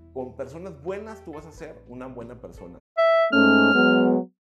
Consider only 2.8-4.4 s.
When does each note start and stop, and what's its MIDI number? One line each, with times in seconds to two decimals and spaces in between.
2.98 3.26 76
3.33 3.71 44
3.33 3.71 57
3.33 3.71 61
3.33 4.08 89
3.74 4.17 54
3.74 4.17 56
3.74 4.17 59